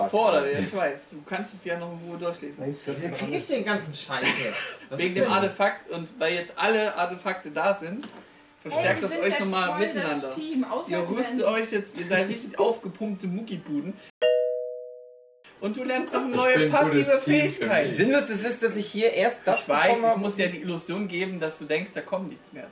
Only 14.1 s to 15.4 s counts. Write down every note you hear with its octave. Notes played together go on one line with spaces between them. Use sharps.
B4 D#5 F7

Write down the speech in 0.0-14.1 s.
Überfordert, ja, ich weiß. Du kannst es ja noch in Ruhe durchlesen. Wieso kriege ich den ganzen Scheiß? Was Wegen dem Artefakt und weil jetzt alle Artefakte da sind, Ey, verstärkt wir das euch nochmal miteinander. Team, Ihr rüstet euch jetzt, ihr seid richtig aufgepumpte Muckibuden